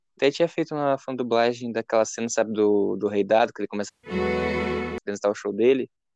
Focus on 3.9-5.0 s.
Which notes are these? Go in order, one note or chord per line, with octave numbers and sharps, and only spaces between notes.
E2 F#3 G#3 F#4 A4 B4